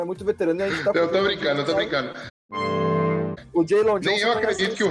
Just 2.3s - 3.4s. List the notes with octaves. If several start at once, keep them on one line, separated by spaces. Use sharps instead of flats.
G2 C3 E3 A3 C6